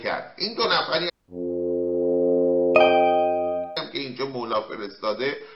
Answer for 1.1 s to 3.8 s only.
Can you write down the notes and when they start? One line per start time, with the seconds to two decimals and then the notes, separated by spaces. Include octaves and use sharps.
1.31 F2
2.76 D#5 G5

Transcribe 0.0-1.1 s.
کرد. این دو نفری